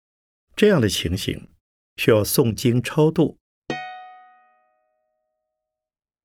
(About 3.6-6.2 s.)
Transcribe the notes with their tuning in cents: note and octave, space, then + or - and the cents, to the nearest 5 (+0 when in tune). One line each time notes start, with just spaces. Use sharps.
D#5 +10 F#5 +0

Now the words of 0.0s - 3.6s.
这样的情形，需要诵经超度，